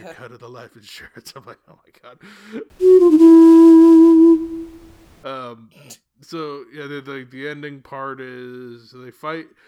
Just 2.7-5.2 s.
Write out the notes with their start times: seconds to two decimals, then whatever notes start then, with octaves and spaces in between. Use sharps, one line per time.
2.81 F#4
3.00 F4
3.11 D#4
3.18 E4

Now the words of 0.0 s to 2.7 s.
your cut of the life insurance. I'm like, oh my god.